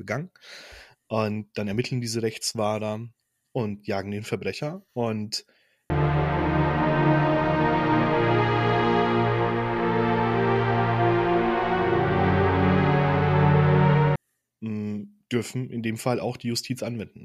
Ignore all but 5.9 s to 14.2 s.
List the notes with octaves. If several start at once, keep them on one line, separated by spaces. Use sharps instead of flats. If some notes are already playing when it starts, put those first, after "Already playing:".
Already playing: D#2 D3 F3
D#4
D#4
A#2 F3 A#3
G#4
A#2 F3 A#3 A4
G4
F4
F#4
F#2 D3 F#3 G4
G#4
A4
A#4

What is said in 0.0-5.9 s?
begangen. Und dann ermitteln diese Rechtswahrer und jagen den Verbrecher und